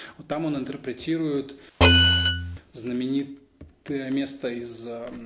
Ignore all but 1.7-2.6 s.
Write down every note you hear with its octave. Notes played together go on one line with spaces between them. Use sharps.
F2 F#6 D#7